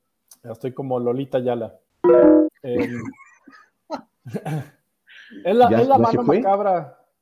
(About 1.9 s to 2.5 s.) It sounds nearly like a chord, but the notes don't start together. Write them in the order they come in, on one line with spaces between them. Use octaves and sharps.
F4 B4 D#5 D5 D#4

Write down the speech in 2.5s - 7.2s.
En- es la, ¿Ya- es la ya se mano macabra